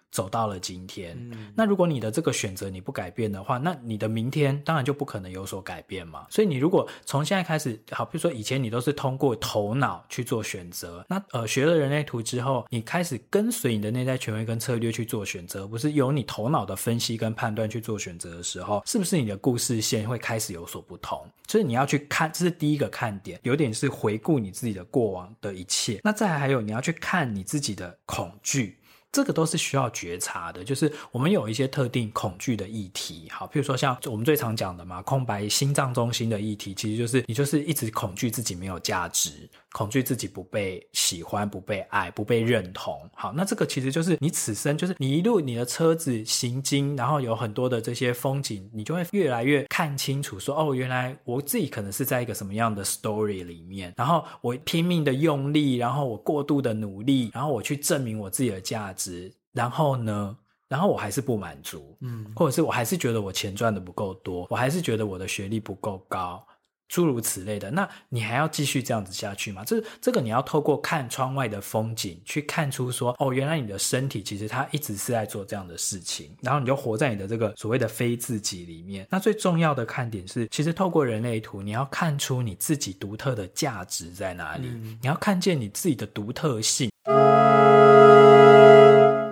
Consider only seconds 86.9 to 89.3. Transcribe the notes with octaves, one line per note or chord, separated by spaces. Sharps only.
C#3 A3 G#4 E5 F5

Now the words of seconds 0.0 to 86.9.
走到了今天，嗯，那如果你的这个选择你不改变的话，那你的明天当然就不可能有所改变嘛。所以你如果从现在开始，好，比如说以前你都是通过头脑去做选择，那呃学了人类图之后，你开始跟随你的内在权威跟策略去做选择，不是由你头脑的分析跟判断去做选择的时候，是不是你的故事线会开始有所不同？所以你要去看，这是第一个看点，有点是回顾你自己的过往的一切。那再来还有你要去看你自己的恐惧。这个都是需要觉察的，就是我们有一些特定恐惧的议题，好，譬如说像我们最常讲的嘛，空白心脏中心的议题，其实就是你就是一直恐惧自己没有价值，恐惧自己不被喜欢、不被爱、不被认同。好，那这个其实就是你此生就是你一路你的车子行经，然后有很多的这些风景，你就会越来越看清楚，说哦，原来我自己可能是在一个什么样的 story 里面，然后我拼命的用力，然后我过度的努力，然后我去证明我自己的价值。然后呢？然后我还是不满足，嗯，或者是我还是觉得我钱赚的不够多，我还是觉得我的学历不够高。诸如此类的，那你还要继续这样子下去吗？这这个你要透过看窗外的风景去看出说，哦，原来你的身体其实它一直是在做这样的事情，然后你就活在你的这个所谓的非自己里面。那最重要的看点是，其实透过人类图，你要看出你自己独特的价值在哪里，嗯，你要看见你自己的独特性。